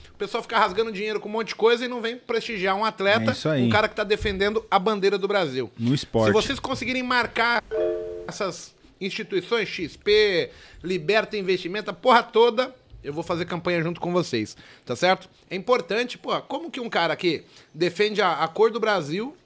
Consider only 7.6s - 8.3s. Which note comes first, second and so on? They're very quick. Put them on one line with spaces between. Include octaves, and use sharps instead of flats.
A4 D#5 F4 C5